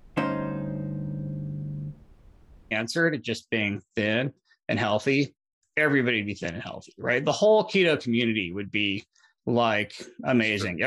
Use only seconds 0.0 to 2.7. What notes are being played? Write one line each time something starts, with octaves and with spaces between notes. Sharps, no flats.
D2 G2 C#4 D#4 C5 F5